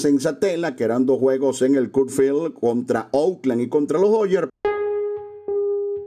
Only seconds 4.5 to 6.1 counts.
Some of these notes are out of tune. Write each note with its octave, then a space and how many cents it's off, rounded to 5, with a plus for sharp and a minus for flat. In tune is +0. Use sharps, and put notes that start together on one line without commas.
G#4 -10
G#4 -45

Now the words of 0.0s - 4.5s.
Sensatela, que eran dos juegos en el Kurt Field contra Oakland y contra los Dodgers,